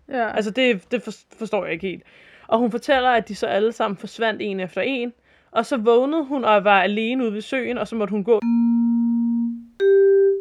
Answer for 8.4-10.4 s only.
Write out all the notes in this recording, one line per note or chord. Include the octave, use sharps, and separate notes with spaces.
A#3
G4